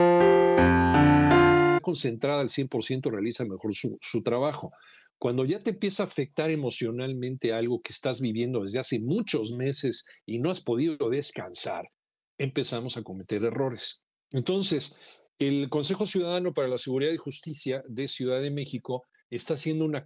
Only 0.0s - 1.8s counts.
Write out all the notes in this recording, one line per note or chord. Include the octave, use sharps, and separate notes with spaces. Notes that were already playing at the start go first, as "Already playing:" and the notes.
Already playing: F3
G4
F2
D3
F4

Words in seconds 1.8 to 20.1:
concentrada al 100% realiza mejor su, su trabajo. Cuando ya te empieza a afectar emocionalmente algo que estás viviendo desde hace muchos meses y no has podido descansar, empezamos a cometer errores. Entonces, el Consejo Ciudadano para la Seguridad y Justicia de Ciudad de México está haciendo una